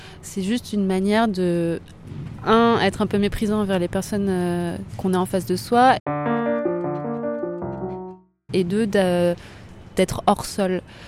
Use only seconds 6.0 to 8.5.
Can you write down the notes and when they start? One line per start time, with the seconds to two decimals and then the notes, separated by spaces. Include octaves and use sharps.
6.06 D3
6.26 A#3
6.46 D4
6.65 F3
6.84 D3
7.04 A#3
7.23 D4
7.43 F3
7.62 C2
7.81 F#3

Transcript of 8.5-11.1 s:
et deux, de- d'être hors sol.